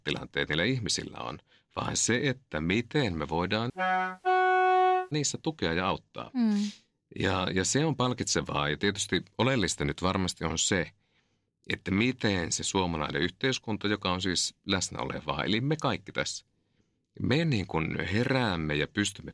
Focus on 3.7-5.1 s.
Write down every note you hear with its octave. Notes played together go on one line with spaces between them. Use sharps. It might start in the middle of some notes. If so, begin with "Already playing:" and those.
F#3
F#4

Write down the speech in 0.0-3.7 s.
tilanteet niillä ihmisillä on, vaan se, että miten me voidaan